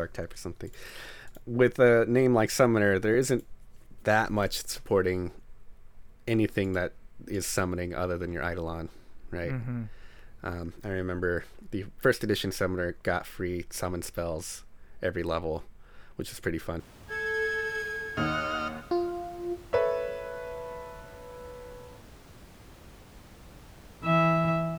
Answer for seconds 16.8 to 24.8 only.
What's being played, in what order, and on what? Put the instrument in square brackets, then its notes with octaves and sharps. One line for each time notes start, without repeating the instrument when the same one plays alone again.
[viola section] A4 [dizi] G#6
[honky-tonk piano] D#2 [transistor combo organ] D#5 F6 [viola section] F#5
[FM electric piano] F4
[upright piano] A4 B4 C#5 E5
[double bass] E3 [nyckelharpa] E5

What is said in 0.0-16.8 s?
archetype or something. With a name like Summoner, there isn't that much supporting anything that is summoning other than your Eidolon, right? Mm-hmm. Um, I remember the first edition Summoner got free summon spells every level, which is pretty fun.